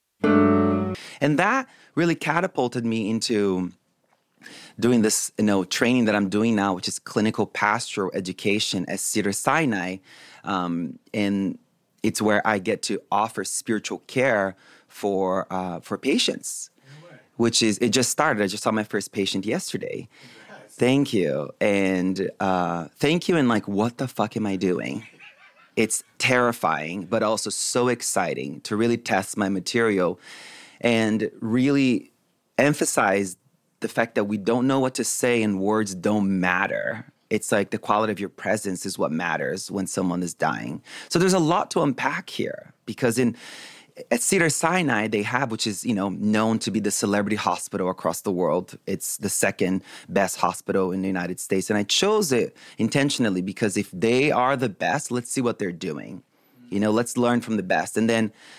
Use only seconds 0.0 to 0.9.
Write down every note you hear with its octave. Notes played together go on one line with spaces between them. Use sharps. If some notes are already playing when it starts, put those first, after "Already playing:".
G2 F#3 G#3 A3 D4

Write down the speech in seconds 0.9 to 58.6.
And that really catapulted me into doing this, you know, training that I'm doing now, which is clinical pastoral education at Cedar Sinai. Um, and it's where I get to offer spiritual care for uh, for patients, which is it just started. I just saw my first patient yesterday. Thank you, and uh, thank you. And like, what the fuck am I doing? It's terrifying, but also so exciting to really test my material and really emphasize the fact that we don't know what to say and words don't matter. It's like the quality of your presence is what matters when someone is dying. So there's a lot to unpack here because in at Cedar Sinai, they have, which is you know known to be the celebrity hospital across the world. It's the second best hospital in the United States, and I chose it intentionally because if they are the best, let's see what they're doing. You know, let's learn from the best, and then